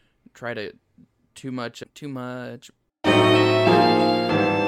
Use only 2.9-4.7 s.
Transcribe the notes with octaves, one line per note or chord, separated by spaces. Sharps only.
A2 F#3 A3 C4 D#4 D#5
E5
F3 A#3 D#4 G#4 C5 F5
F5
G#2 E3 G3 C4 A5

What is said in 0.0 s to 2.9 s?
try to too much too much